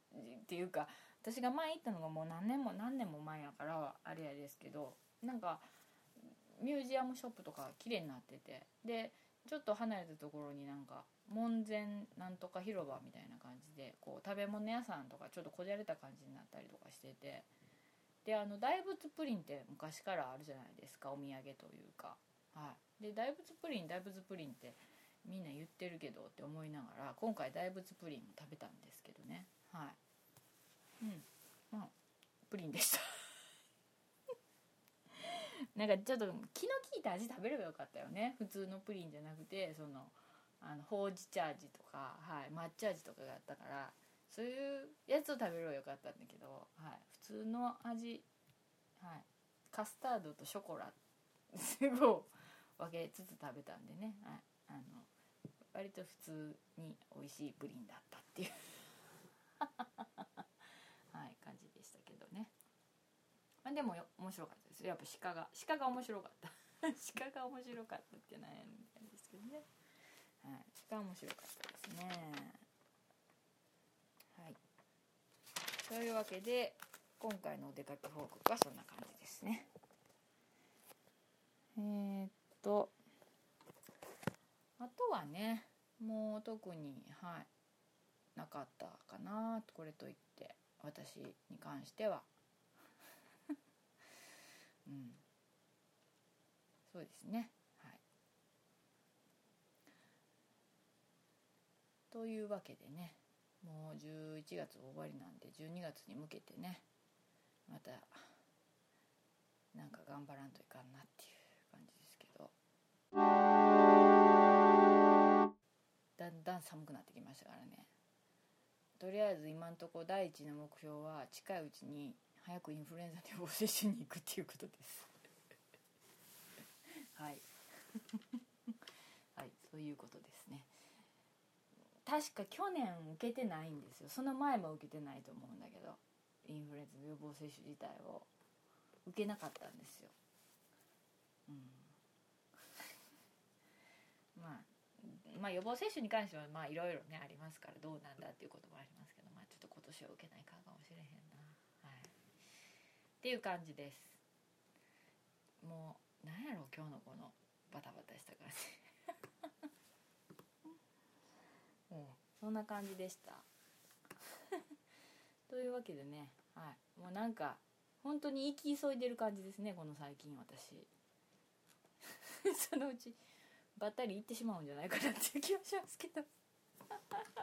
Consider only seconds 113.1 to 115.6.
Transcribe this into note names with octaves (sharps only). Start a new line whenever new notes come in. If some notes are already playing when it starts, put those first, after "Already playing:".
G#3 D4 F#4 G4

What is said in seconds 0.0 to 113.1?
っていうか私が前行ったのがもう何年も何年も前やからあれやですけどなんかミュージアムショップとか綺麗になっててでちょっと離れたところになんか門前なんとか広場みたいな感じでこう食べ物屋さんとかちょっとこじゃれた感じになったりとかしててであの大仏プリンって昔からあるじゃないですかお土産というか、はい、で大仏プリン大仏プリンってみんな言ってるけどって思いながら今回大仏プリンを食べたんですけどね。はい。うん。プリンでした。なんかちょっと気の利いた味食べればよかったよね。普通のプリンじゃなくてそのあのほうじ茶味とか、はい、抹茶味とかがあったからそういうやつを食べればよかったんだけど、はい、普通の味、はい、カスタードとショコラを分けつつ食べたんでね、はい、あの割と普通に美味しいプリンだったっていう。でしたけどね、まあ、でも面白かったですやっぱ鹿が鹿が面白かった。鹿が面白かったってなんですけどね。はい、が面白かったですね。はい。というわけで今回のお出かけ報告はそんな感じですね。えー、っとあとはねもう特にはい。なかったかなこれといって私に関しては。うん。そうですね。はい。というわけでね もう11月終わりなんで12月に向けてね またなんか頑張らんといかんなっていう感じですけど。